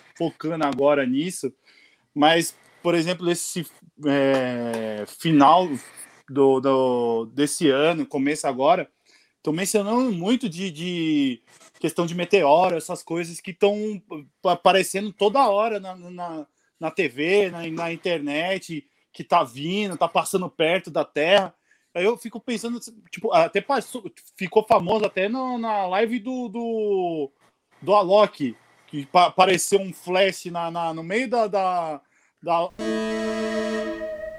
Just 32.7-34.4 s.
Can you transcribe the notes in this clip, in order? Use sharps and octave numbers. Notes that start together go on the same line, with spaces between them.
A3 E4 D#5